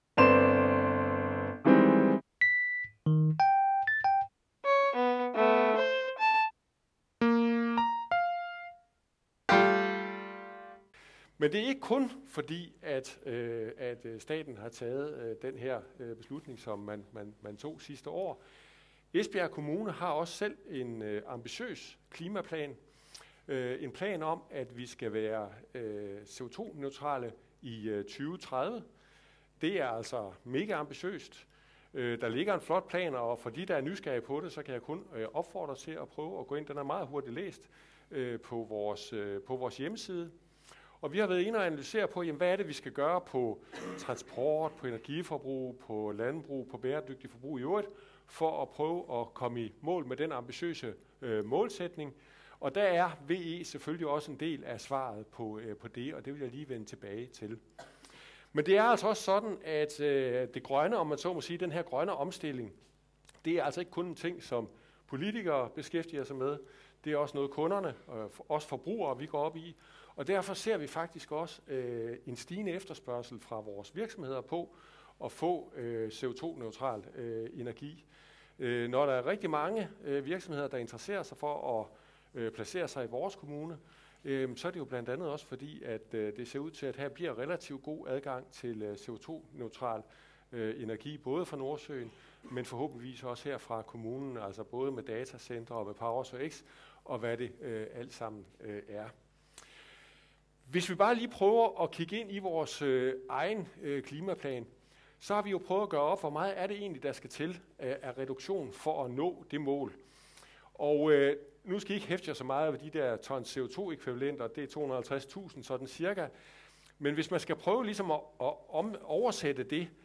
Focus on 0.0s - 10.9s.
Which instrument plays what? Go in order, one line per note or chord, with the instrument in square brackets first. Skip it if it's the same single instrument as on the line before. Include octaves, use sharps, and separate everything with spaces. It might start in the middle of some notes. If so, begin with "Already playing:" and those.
[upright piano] G1 C4 B4 D5 C6 E7
D#3 E3 G3 G#3 C4
[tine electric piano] B6
D#3
G5
A6
G5
[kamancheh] C#5
B3
A3 B3
C5
A5
[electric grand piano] A#3
A#5
F5
[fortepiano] G3 A3 F4 G4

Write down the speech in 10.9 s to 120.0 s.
Men det er ikke kun fordi, at, øh, at øh, staten har taget øh, den her øh, beslutning, som man, man, man tog sidste år. Esbjerg Kommune har også selv en øh, ambitiøs klimaplan. Øh, en plan om, at vi skal være øh, CO2-neutrale i øh, 2030. Det er altså mega ambitiøst. Øh, der ligger en flot plan, og for de, der er nysgerrige på det, så kan jeg kun øh, opfordre til at prøve at gå ind. Den er meget hurtigt læst øh, på, vores, øh, på vores hjemmeside. Og vi har været inde og analysere på, jamen, hvad er det, vi skal gøre på transport, på energiforbrug, på landbrug, på bæredygtig forbrug i øvrigt, for at prøve at komme i mål med den ambitiøse øh, målsætning. Og der er VE selvfølgelig også en del af svaret på, øh, på det, og det vil jeg lige vende tilbage til. Men det er altså også sådan, at øh, det grønne, om man så må sige, den her grønne omstilling, det er altså ikke kun en ting, som politikere beskæftiger sig med. Det er også noget kunderne, øh, også forbrugere, vi går op i. Og derfor ser vi faktisk også øh, en stigende efterspørgsel fra vores virksomheder på at få øh, CO2-neutral øh, energi. Øh, når der er rigtig mange øh, virksomheder, der interesserer sig for at øh, placere sig i vores kommune, øh, så er det jo blandt andet også fordi, at øh, det ser ud til, at her bliver relativt god adgang til øh, CO2-neutral øh, energi, både fra Nordsøen, men forhåbentligvis også her fra kommunen, altså både med datacenter og med Power X, og hvad det øh, alt sammen øh, er. Hvis vi bare lige prøver at kigge ind i vores øh, egen øh, klimaplan, så har vi jo prøvet at gøre op, hvor meget er det egentlig, der skal til øh, af reduktion for at nå det mål. Og øh, nu skal I ikke hæfte jer så meget ved de der ton CO2-ekvivalenter, det er 250.000 sådan cirka. Men hvis man skal prøve ligesom at, at om, oversætte det